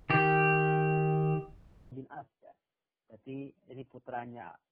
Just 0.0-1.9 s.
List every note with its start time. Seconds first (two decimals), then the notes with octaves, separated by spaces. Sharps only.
0.10 D#3 G4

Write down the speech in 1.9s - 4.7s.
bin As ya. Jadi ini putranya